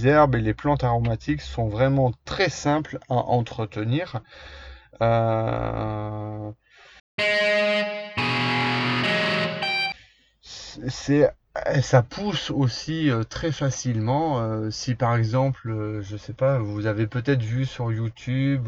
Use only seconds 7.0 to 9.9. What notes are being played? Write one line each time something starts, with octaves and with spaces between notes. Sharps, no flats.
G#3
B2 G#4
F#3 G#3
G5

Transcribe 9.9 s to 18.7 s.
c'est, ça pousse aussi euh, très facilement. euh, si par exemple, euh, je sais pas, vous avez peut-être vu sur YouTube